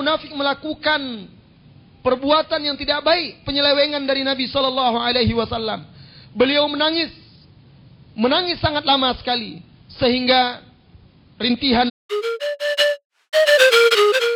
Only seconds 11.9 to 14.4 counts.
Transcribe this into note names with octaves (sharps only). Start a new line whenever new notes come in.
G#4
A#4
D5
D5
D5
D#5
D5
C5
A#4
A#4
G#4
C5
A#4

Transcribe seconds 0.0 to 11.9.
munafik melakukan perbuatan yang tidak baik, penyelewengan dari Nabi sallallahu alaihi wasallam. Beliau menangis. Menangis sangat lama sekali sehingga rintihan